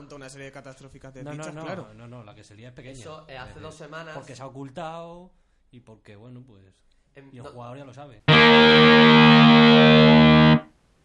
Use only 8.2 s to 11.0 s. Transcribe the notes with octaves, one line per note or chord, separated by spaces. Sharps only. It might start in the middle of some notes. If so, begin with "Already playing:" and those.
D#3 A#3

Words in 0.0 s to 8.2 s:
junta una serie de catastróficas de no, no, fichas, no, claro. no, no, la que sería es pequeña. Eso, eh, hace Es dos semanas- Porque se ha ocultado y porque, bueno, pues... En- y el no- jugador ya lo sabe.